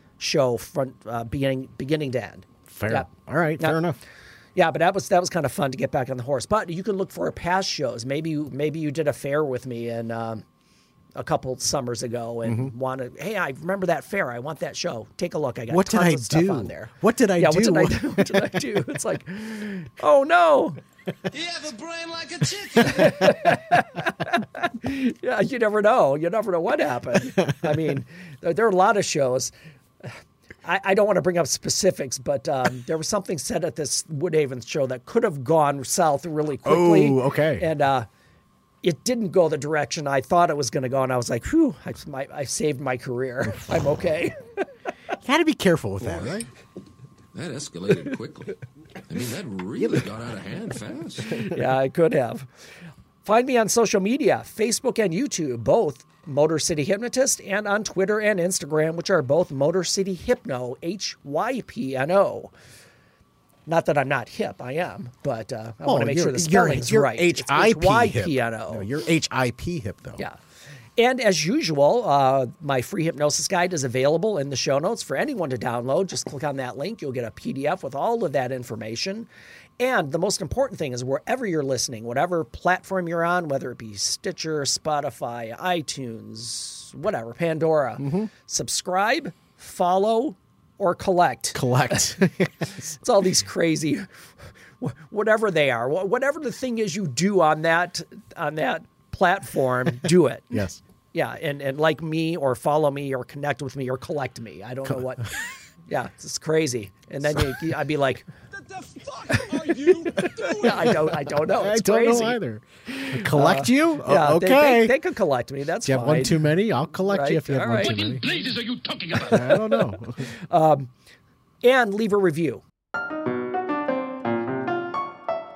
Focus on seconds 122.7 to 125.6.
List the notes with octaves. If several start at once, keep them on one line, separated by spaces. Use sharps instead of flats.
F6
D#4
B2
F#4
D4
C4
A#2
C3
F4
C#6
E5